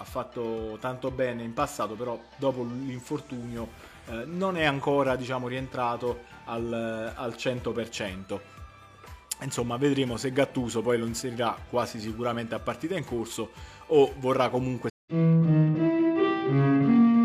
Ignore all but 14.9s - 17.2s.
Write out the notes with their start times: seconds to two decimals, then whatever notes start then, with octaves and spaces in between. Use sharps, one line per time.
15.11 E3
15.45 D#3
15.78 E4
16.17 G4
16.50 C#3
16.84 A#3